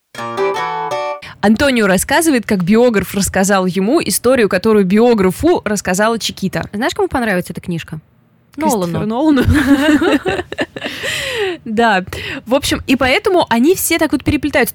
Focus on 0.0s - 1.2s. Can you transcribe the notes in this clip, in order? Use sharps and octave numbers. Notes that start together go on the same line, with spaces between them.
A#2 A#4
E3 C4 D4 G4
E3 F#4 A4
D4 F#4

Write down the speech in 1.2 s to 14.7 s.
Антонио рассказывает, как биограф рассказал ему историю, которую биографу рассказала Чикита. Знаешь, кому понравится эта книжка? Нолану. Нолану. Да. В общем, и поэтому они все так вот переплетаются.